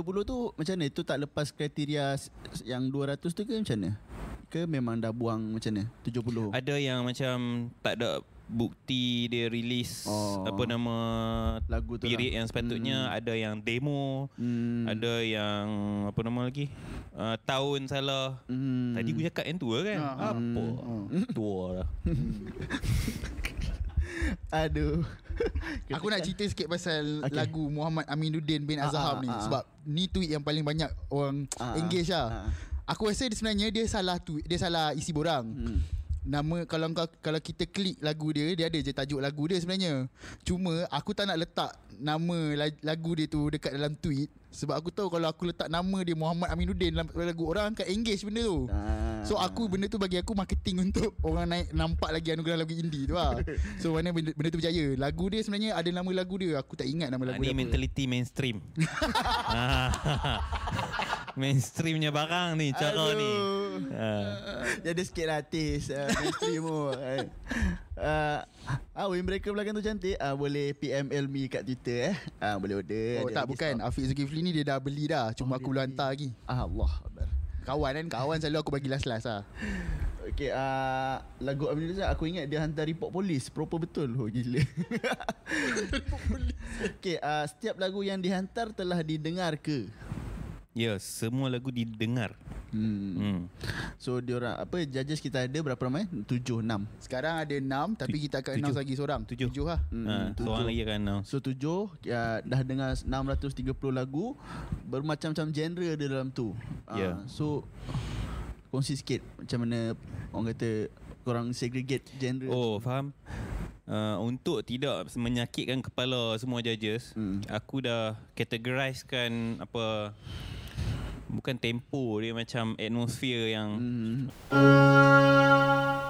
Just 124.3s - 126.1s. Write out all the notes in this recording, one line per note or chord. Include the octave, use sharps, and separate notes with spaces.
C#3 C#4 F6